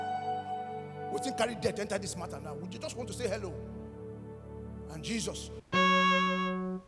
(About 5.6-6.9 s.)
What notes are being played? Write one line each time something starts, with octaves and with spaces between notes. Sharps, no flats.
F#3 C#5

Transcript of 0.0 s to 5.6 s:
Waiting carry death, enter this matter now. Would you just want to say hello? And Jesus